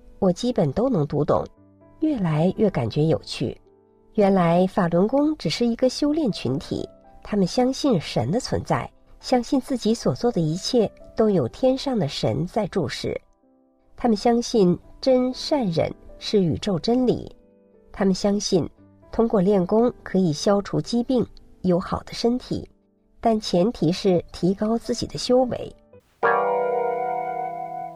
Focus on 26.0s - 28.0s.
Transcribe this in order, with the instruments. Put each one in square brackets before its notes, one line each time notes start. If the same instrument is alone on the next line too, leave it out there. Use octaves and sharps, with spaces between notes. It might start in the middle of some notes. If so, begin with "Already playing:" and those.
[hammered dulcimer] E3 [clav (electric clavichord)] G3 C#5 G#5 [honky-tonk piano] A#4 [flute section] F5 F#5